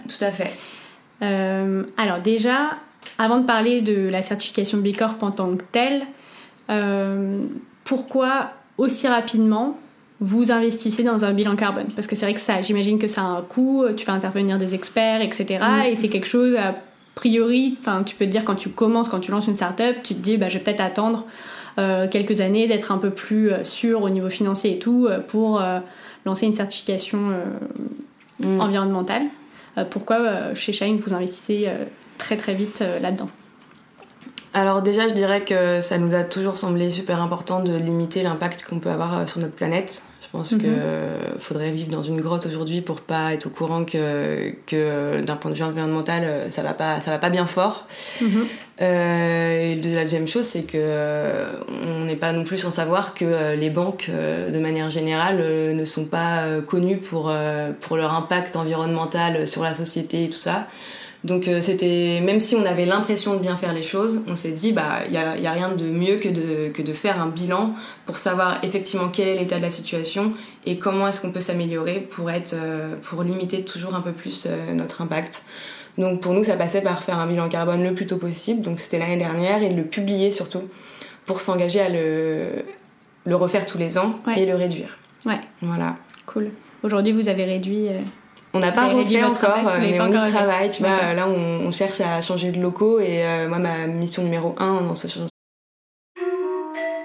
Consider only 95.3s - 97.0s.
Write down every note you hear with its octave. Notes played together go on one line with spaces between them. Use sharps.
F4 F#4
D#4
E5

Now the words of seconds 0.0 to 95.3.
Tout à fait. alors déjà, avant de parler de la certification B Corp en tant que telle, pourquoi aussi rapidement vous investissez dans un bilan carbone Parce que c'est vrai que ça, j'imagine que ça a un coût, tu fais intervenir des experts, etc. Et c'est quelque chose, a priori, enfin, tu peux te dire quand tu commences, quand tu lances une startup, tu te dis, bah, je vais peut-être attendre euh, quelques années d'être un peu plus euh, sûr au niveau financier et tout euh, pour lancer une certification mm. environnementale. pourquoi chez Shine vous investissez très très vite là-dedans? Alors déjà, je dirais que ça nous a toujours semblé super important de limiter l'impact qu'on peut avoir sur notre planète. Je pense qu'il mhm. faudrait vivre dans une grotte aujourd'hui pour pas être au courant que, que d'un point de vue environnemental, ça va pas, ça va pas bien fort. Mhm. Euh, et la deuxième chose, c'est que euh, on n'est pas non plus sans savoir que euh, les banques, de manière générale, ne sont pas connues pour pour leur impact environnemental sur la société et tout ça. Donc euh, c'était même si on avait l'impression de bien faire les choses, on s'est dit bah il y a, y a, rien de mieux que de que de faire un bilan pour savoir effectivement quel est l'état de la situation et comment est-ce qu'on peut s'améliorer pour être euh, pour limiter toujours un peu plus euh, notre impact. Donc pour nous ça passait par faire un bilan carbone le plus tôt possible, donc c'était l'année dernière et de le publier surtout pour s'engager à le le refaire tous les ans et le réduire. Ouais. Voilà. Cool. Aujourd'hui vous avez réduit on n'a pas refait encore, euh, mais on y travaille. Tu vois, là, on, cherche à changer de locaux et euh, moi, ma mission numéro un dans ce,